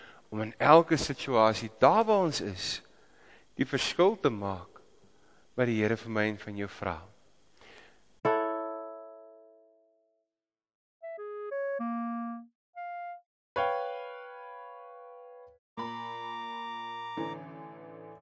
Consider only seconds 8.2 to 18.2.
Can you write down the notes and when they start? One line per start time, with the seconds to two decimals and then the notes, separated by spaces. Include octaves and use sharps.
8.25 E4 A4 C#5 F#5
11.03 E5
11.18 G#4
11.51 C#5
11.80 A#3
12.76 F5
13.56 B4 C#5 F5 G5
15.77 A#2 A#5 B5 D6
17.17 A1 D3 E3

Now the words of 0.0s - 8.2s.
om in elke situasie, daar waar ons is, die verskil te maak wat die Here vir my en van jou vra.